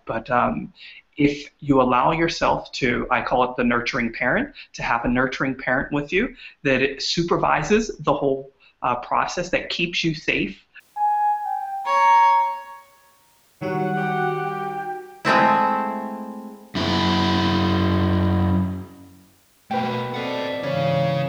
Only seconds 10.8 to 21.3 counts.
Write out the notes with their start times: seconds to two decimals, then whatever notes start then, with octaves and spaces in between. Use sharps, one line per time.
10.97 G#5
11.45 G5
11.85 C#5 A#5
13.61 D#3 F#3 G3 F#4 F#5
13.97 G4 G5
14.36 G5
15.25 G#3 A3 C4 E4
16.75 F#2 E4
19.71 B2 A3 A#3 B4 G5
20.14 C4 A4 D5 D#5 F#5
20.63 G#2 C#3 E3 C#4 F5